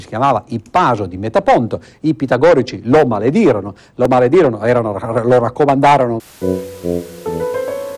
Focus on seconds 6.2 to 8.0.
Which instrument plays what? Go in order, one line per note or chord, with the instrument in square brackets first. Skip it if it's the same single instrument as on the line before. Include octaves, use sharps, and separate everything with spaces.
[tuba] F#2 [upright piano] B4
[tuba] F2
[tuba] E2 [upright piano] A4
[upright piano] B4
C5
C#5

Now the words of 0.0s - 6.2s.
si chiamava Ippaso di Metaponto, i pitagorici lo maledirono, lo maledirono, erano, lo raccomandarono